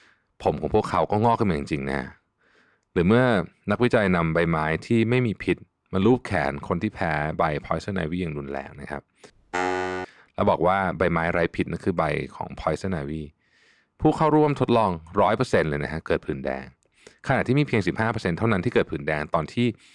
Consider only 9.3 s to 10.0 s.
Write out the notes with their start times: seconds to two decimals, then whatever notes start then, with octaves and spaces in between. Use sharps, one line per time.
9.54 F#2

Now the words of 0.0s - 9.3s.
ผมของพวกเขาก็งอกขึ้นมาจริงๆนะหรือเมื่อนักวิจัยนำใบไม้ที่ไม่มีพิษ มาลูบแขนคนที่แพ้ใบ poison ivy อย่างรุนแรงนะครับ